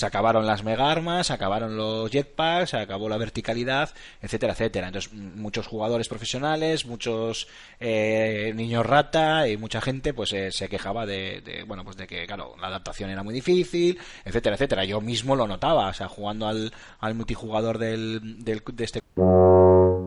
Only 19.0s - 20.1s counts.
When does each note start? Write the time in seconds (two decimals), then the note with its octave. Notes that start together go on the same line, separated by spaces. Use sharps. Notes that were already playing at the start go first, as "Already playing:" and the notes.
19.17 F#2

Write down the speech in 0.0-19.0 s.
acabaron las mega armas, se acabaron los jetpacks, se acabó la verticalidad, etcétera, etcétera. Entonces, muchos jugadores profesionales, muchos eh, niños rata y mucha gente, pues eh, se quejaba de, de, bueno, pues de que, claro, la adaptación era muy difícil, etcétera, etcétera. Yo mismo lo notaba, o sea, jugando al, al multijugador del, del- de este